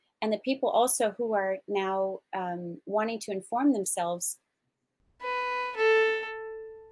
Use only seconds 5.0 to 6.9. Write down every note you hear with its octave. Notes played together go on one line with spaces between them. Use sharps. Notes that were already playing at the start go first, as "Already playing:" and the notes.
B4
A4